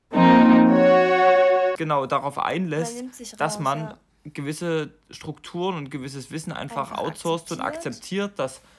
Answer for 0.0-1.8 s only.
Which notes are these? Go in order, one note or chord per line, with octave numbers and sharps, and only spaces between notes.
F3 A#3 C4 D#4
F#4 C#5